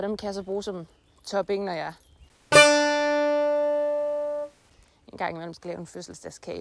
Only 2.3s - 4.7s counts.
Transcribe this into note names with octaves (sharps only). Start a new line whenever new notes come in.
D4 D5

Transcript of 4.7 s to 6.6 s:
en gang imellem skal lave en fødselsdagskage